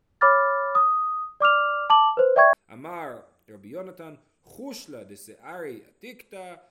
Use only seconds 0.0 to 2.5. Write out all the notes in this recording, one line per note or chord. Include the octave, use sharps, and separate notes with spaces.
C#5 B5 D6 F6 A6
D#6
D5 D6 F6 F7
A5 D6 F#7
B4 C5
D5 E5 G5 C#6 G#6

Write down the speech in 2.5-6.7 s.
אמר רבי יונתן חושלה דשערי עתיקתא